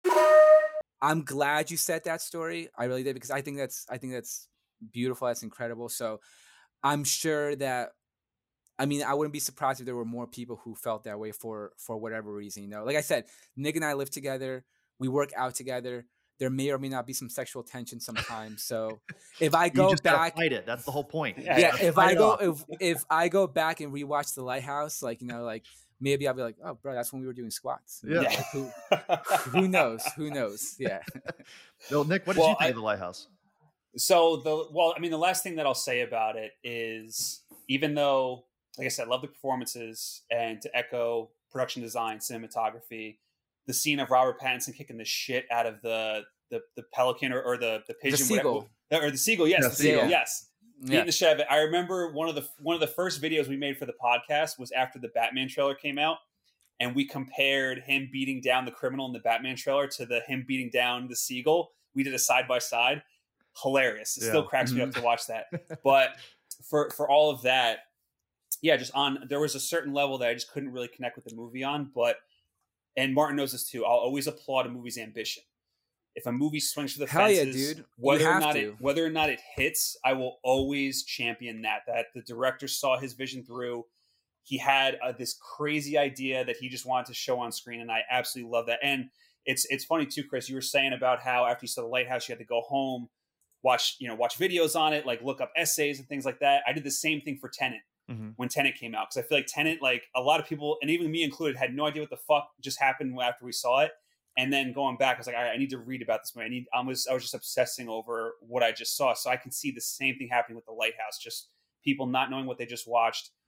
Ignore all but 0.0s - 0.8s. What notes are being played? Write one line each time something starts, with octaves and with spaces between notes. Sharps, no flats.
F#4
B5
D#5